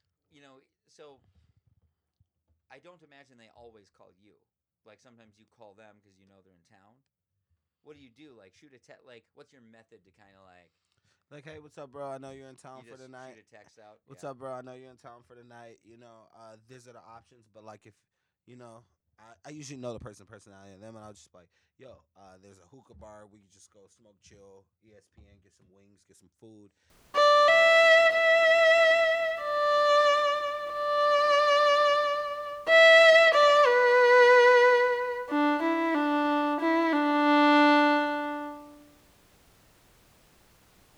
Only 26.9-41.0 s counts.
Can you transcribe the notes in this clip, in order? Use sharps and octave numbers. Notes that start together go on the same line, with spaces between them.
D5
E5
E5
D5
D5
E5
D5
B4
D4
E4
D4
E4
D4